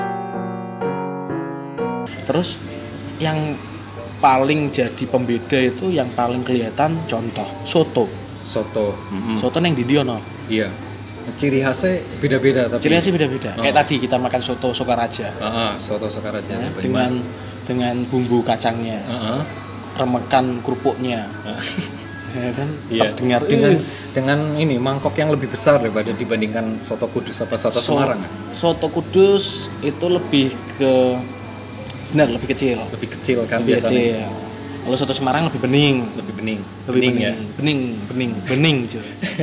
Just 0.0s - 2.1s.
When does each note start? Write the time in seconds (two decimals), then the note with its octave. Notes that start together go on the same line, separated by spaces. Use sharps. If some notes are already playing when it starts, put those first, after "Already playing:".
Already playing: A#2 F#3 G4
0.33 A#2 F#3
0.81 C#3 F#3 A#4
1.29 C#3 E3
1.78 B2 F#3 A#4